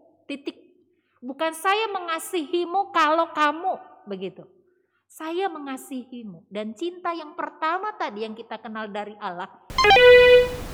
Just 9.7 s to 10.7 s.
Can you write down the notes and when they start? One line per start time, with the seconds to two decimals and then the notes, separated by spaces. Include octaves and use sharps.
9.78 C6
9.84 G#4
9.90 G5
9.96 B4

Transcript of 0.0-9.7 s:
titik. Bukan saya mengasihimu kalau kamu begitu. Saya mengasihimu dan cinta yang pertama tadi yang kita kenal dari Allah